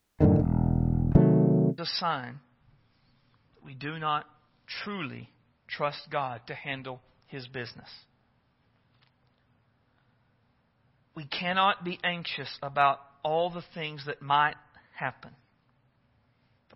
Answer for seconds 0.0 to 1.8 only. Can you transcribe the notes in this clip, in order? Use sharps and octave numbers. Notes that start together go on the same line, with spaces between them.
F#2 A2 D3 D#3
E1
C3 D#3 F#3 A3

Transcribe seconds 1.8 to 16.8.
a sign that we do not truly trust God to handle his business. We cannot be anxious about all the things that might happen. The